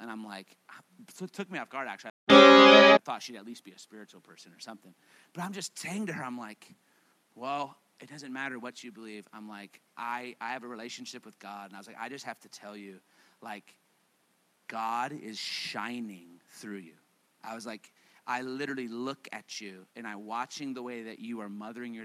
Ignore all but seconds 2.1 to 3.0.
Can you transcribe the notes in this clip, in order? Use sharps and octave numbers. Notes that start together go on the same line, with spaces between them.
G3 G#3 C#4 C5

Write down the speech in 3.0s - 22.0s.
I thought she'd at least be a spiritual person or something. But I'm just saying to her, I'm like, well, it doesn't matter what you believe. I'm like, I, I have a relationship with God. And I was like, I just have to tell you, like, God is shining through you. I was like, I literally look at you and I'm watching the way that you are mothering your